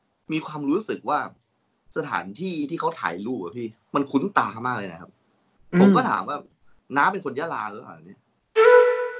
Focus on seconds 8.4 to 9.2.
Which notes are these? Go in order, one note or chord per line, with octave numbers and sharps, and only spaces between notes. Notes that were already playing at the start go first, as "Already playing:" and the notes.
A4
B4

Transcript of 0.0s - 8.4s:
มีความรู้สึกว่าสถานที่ที่เขาถ่ายรูปอะพี่ มันคุ้นตามากเลยนะครับผมก็ถามว่าน้าเป็นคนยะลาหรือเปล่าเนี่ย